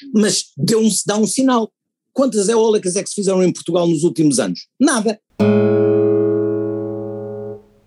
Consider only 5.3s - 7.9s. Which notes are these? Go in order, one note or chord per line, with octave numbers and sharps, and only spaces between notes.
A2 G#3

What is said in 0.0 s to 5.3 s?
Mas deu um, dá um sinal. Quantas eólicas é que se fizeram em Portugal nos últimos anos? Nada.